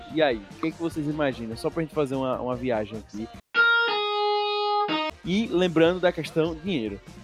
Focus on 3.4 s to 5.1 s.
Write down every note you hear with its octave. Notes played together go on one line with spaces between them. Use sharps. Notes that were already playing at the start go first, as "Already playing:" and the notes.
A#4
G#4
D#4